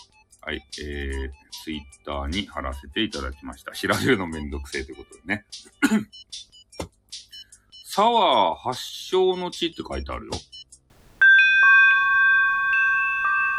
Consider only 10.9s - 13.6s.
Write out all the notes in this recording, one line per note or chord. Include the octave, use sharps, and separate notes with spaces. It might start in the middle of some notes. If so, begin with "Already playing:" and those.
G6
D#7
C#6
D#7
E7
D6